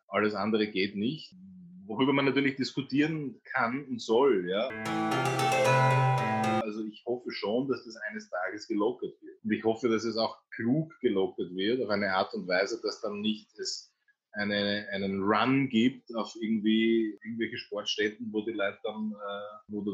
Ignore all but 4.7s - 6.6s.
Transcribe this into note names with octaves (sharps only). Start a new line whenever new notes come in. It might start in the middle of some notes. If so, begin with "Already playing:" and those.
Already playing: A2
E3
C3 F4
G4
A3 A4
C5
C3 B4
C3
A2
F3